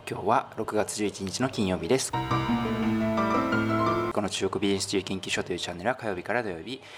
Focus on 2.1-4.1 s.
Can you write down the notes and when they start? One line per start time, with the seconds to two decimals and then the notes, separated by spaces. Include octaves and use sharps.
2.13 C2 A#5
2.31 C2 D6
2.48 A#2
2.65 A3
2.82 A2
3.00 E4
3.17 G3 D6
3.30 D6
3.34 C4 E6
3.52 A2 F6
3.69 E4 E6
3.79 C6
3.86 F3 D6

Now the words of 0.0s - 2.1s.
今日は6月11日の金曜日です。